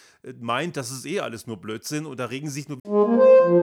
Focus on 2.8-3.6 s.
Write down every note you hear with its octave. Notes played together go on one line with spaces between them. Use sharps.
G#3
A#3
C5
F3